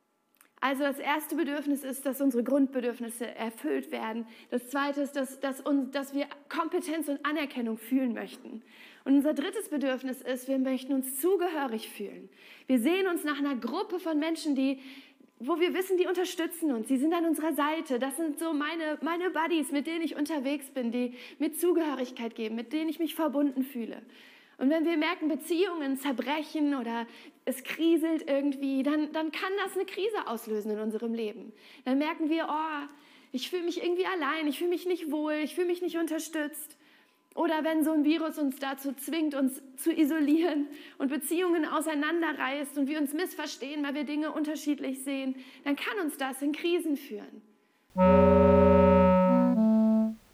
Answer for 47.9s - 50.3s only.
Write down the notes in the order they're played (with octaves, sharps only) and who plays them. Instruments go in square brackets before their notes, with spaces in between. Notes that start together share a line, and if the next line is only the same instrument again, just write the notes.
[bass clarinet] E2 [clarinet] F#3
[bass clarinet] B3
A3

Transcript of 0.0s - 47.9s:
Also das erste Bedürfnis ist, dass unsere Grundbedürfnisse erfüllt werden. Das zweite ist, dass, dass, uns, dass wir Kompetenz und Anerkennung fühlen möchten. Und unser drittes Bedürfnis ist, wir möchten uns zugehörig fühlen. Wir sehen uns nach einer Gruppe von Menschen, die wo wir wissen, die unterstützen uns, die sind an unserer Seite. Das sind so meine, meine Buddies, mit denen ich unterwegs bin, die mir Zugehörigkeit geben, mit denen ich mich verbunden fühle. Und wenn wir merken, Beziehungen zerbrechen oder es kriselt irgendwie, dann, dann kann das eine Krise auslösen in unserem Leben. Dann merken wir, oh, ich fühle mich irgendwie allein, ich fühle mich nicht wohl, ich fühle mich nicht unterstützt. Oder wenn so ein Virus uns dazu zwingt, uns zu isolieren und Beziehungen auseinanderreißt und wir uns missverstehen, weil wir Dinge unterschiedlich sehen, dann kann uns das in Krisen führen.